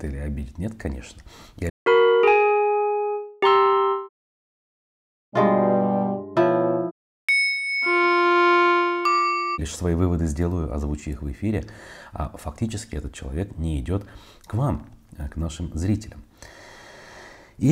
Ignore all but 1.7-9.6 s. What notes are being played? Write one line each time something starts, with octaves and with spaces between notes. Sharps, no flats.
F#4 A#4 B5
G#4 G#5
G4 A#5 C6 E6
G2 B2 G3 G#3 F4
B2 F3 E4 C#5
C#7
F4
D6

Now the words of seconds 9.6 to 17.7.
лишь свои выводы сделаю, озвучу их в эфире, а фактически этот человек не идет к вам, а к нашим зрителям. И